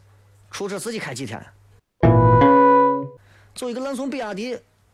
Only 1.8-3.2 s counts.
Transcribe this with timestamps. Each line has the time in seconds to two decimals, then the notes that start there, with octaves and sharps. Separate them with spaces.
2.03 G#1 A#2 E3 B4
2.41 C#3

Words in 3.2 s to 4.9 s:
做一个烂怂比亚迪，